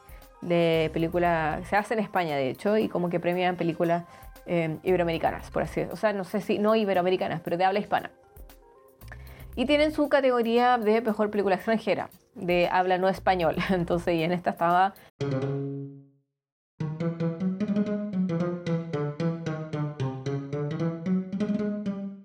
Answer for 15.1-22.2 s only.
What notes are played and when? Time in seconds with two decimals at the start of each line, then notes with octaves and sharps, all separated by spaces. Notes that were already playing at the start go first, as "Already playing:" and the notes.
15.21 C#3
15.31 C3
15.42 C#3
16.80 D#3
17.00 E3
17.20 E3
17.40 F#3
17.60 G#3
17.68 G3
17.76 G#3
17.86 G#3
18.13 F#3
18.29 E3
18.40 F3
18.66 E3
18.93 D3
19.20 E3
19.46 D#3
19.73 D3
20.00 C3
20.26 C#3
20.53 D3
20.71 D#3
20.80 E3
21.06 F#3
21.32 G3
21.40 G#3
21.48 G3
21.54 A3
21.59 G#3
21.86 G3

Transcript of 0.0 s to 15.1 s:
de película, se hace en España de hecho, y como que premian películas eh, iberoamericanas, por así decirlo. O sea, no sé si, no iberoamericanas, pero de habla hispana. Y tienen su categoría de mejor película extranjera, de habla no español. Entonces, y en esta estaba